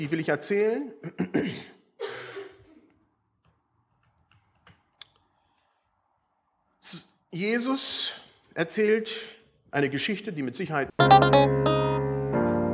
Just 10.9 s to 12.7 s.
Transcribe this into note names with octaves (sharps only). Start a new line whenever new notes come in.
C#2 C#3 G#3 C4 F4
G4
F4
C#4
D#4
G2 F3 A#3